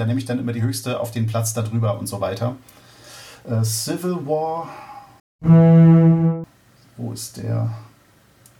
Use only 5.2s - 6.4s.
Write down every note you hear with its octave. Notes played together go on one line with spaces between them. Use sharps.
E3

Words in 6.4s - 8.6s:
wo ist der?